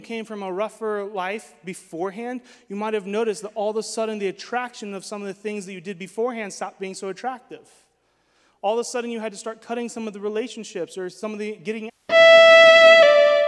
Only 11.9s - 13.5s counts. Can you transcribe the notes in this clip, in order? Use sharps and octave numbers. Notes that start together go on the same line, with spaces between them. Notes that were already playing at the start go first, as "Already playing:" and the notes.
E5
D5